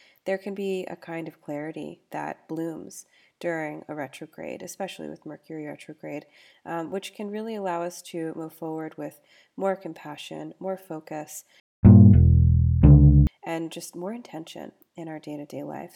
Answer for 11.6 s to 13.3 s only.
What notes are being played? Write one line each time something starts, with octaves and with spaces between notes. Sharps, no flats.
G2 A#2
E1
C#2 D3